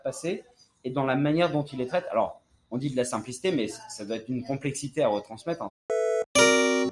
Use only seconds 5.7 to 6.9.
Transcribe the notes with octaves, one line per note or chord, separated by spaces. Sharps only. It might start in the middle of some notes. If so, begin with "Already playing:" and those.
A4 B4 E5
C4 F#4 A#4 D5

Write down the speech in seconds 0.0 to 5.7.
passer et dans la manière dont il les traite. Alors, on dit de la simplicité, mais ça doit être une complexité à retransmettre, un